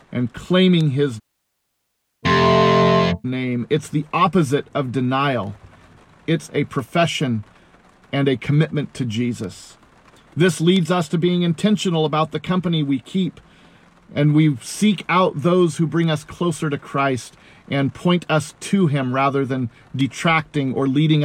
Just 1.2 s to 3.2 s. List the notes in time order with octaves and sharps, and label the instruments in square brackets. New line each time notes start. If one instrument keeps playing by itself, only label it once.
[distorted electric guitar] F2 [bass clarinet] C3 [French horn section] A3 [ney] C6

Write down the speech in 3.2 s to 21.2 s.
name. It's the opposite of denial, it's a profession and a commitment to Jesus. This leads us to being intentional about the company we keep, and we seek out those who bring us closer to Christ and point us to him rather than detracting or leading